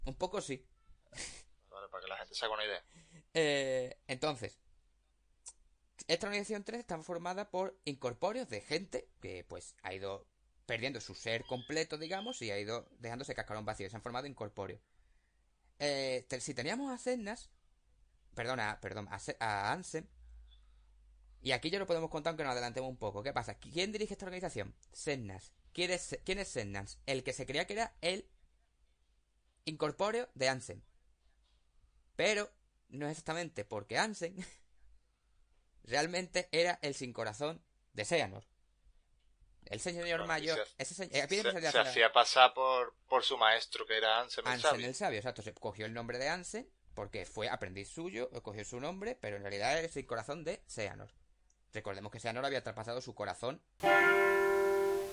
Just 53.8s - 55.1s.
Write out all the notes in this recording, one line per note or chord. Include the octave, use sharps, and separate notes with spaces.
G3 F4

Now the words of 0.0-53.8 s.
Un poco sí. Vale, para que la gente se haga una idea. Eh, entonces, esta organización 3 está formada por incorpóreos de gente que pues ha ido perdiendo su ser completo, digamos, y ha ido dejándose cascarón vacío. Se han formado incorpóreos. Eh, si teníamos a Cednas, perdona, perdón, a, a Ansen, y aquí ya lo podemos contar aunque nos adelantemos un poco. ¿Qué pasa? ¿Quién dirige esta organización? Sennas. ¿Quién es, ¿Quién es Sennas? El que se creía que era el incorpóreo de Ansen. Pero no es exactamente porque Ansen realmente era el sin corazón de Seanor. El señor mayor. Se, ese se, hacía pasar por, por su maestro, que era Ansen el Ansen sabio. el sabio, exacto. Se cogió el nombre de Ansen porque fue aprendiz suyo, cogió su nombre, pero en realidad era el sin corazón de Seanor. Recordemos que Seanor había traspasado su corazón